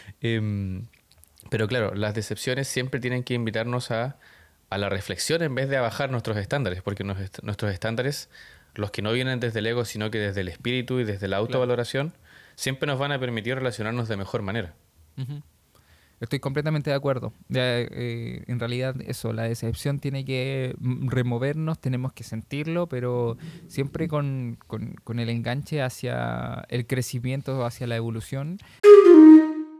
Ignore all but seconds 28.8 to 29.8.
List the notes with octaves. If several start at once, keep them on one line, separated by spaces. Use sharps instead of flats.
G#4
G4
F4
D#4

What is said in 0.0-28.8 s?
Em, pero claro, las decepciones siempre tienen que invitarnos a, la reflexión en vez de a bajar nuestros estándares, porque nuestros estándares, los que no vienen desde el ego, sino que desde el espíritu y desde la autovaloración, siempre nos van a permitir relacionarnos de mejor manera. Estoy completamente de acuerdo. Eh, en realidad eso, la decepción tiene que removernos, tenemos que sentirlo, pero siempre con, con, el enganche hacia el crecimiento, hacia la evolución